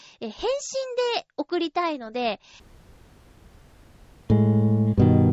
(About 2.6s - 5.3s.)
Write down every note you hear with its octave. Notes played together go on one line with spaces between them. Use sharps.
A2 G#3
G2 B2 D#3